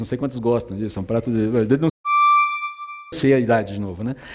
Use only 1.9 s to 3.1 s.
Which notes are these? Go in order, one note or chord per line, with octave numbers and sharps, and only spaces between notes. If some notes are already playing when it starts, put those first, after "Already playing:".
D6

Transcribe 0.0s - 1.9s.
Não sei quantos gostam disso, é um prato de.